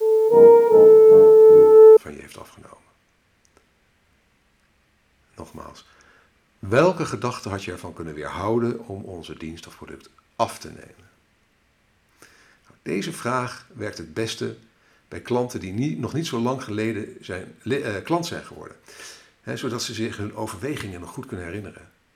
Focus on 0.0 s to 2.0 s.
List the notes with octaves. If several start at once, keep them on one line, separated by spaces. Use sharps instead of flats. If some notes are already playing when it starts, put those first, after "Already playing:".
Already playing: A4
F#2 D#3 G#3 B3 A#4
A#1 G#2 F3 G#3 A4
G2 D3 F3 A3
F#2 D#3 F#3